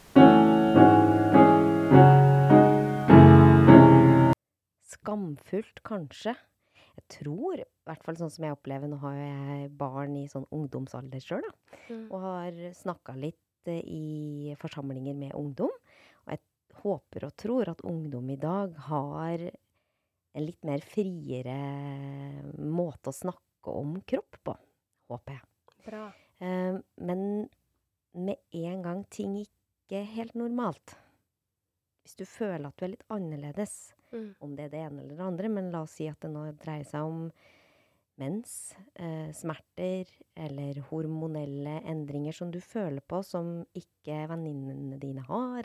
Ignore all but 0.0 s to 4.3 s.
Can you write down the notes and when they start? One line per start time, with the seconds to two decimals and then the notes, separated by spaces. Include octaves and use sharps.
0.15 E3 A3 C#4 F#4
0.74 G#2 E3 G#3 C#4 F#4
1.32 E3 G#3 C#4 G#4
1.91 C#3 F#3 C#4 F#4
2.49 G#3 D#4 F#4
3.08 F#2 C#3 E3 A3
3.67 C3 E3 G#3 C#4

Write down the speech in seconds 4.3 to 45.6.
skamfullt, kanskje. Jeg tror, i hvert fall sånn som jeg opplever, nå har jeg barn i sånn ungdomsalder sjøl, da. Mm. Og har snakka litt eh, i forsamlinger med ungdom. Og jeg håper og tror at ungdom i dag har en litt mer friere måte å snakke om kropp på. Håper jeg. Bra. Eh, Men med en gang ting ikke helt normalt Hvis du føler at du er litt annerledes, Mm. om det er det ene eller det andre, men la oss si at det nå dreier seg om mens, eh, smerter eller hormonelle endringer som du føler på som ikke venninnene dine har,